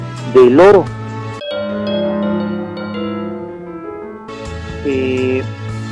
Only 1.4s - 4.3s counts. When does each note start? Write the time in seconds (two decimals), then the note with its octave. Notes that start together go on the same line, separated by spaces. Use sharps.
1.41 D5
1.51 G#2 C5
1.69 G#3
1.87 F3 D5
2.05 G#2
2.23 F3 C5
2.40 F3 C5
2.58 G#2
2.77 G#2 C5
2.94 E4 B4
3.13 F3
3.31 F3
3.48 F3
3.66 E4
3.84 G#4
4.02 A3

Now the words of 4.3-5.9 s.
Eh,